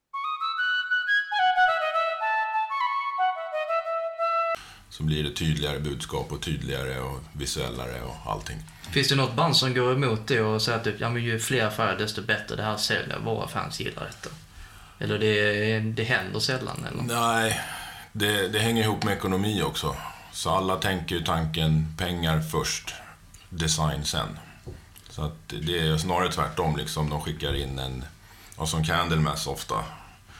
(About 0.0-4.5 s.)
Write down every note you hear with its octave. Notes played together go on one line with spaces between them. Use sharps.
C#6
D#6
E6
F#6
F#6
G#6
G#5
F#5
F#5
E5
D#5
E5
A5
A5
C#6
B5
C#6
F#5
E5
D#5
E5
E5
E5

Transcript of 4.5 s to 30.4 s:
Så blir det tydligare budskap och tydligare och visuellare och allting. Finns det något band som går emot det och säger typ, ja men ju fler färger desto bättre, det här säljer, våra fans gillar detta? Eller det, det händer sällan eller? Nej, det, det hänger ihop med ekonomi också. Så alla tänker ju tanken pengar först, design sen. Så att det är snarare tvärtom, liksom. De skickar in en, och som Candlemass ofta.